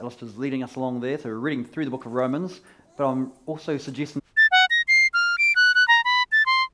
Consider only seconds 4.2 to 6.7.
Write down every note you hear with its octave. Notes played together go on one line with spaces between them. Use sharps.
A6
F#5
A#6
C7
F6
D7
F#6
F#6
A#5
B5
A6
C6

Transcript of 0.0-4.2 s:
Alistair's leading us along there, so we're reading through the book of Romans. But I'm also suggesting